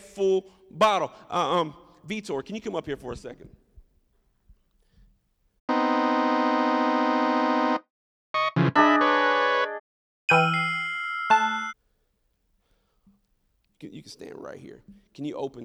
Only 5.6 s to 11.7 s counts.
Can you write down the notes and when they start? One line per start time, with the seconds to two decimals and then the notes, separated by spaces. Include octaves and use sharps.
5.69 B3 C4 D#4
8.34 D#5 C#6
8.56 C#3 E3 F3
8.76 D4 G#4 D#5 E5 B5
9.01 B4 C#5
10.29 E3 G5 E6 F6 D#7 F#7
10.54 C7
11.30 A3 A5 F#6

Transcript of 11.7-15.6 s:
You can, stand right here. Can you open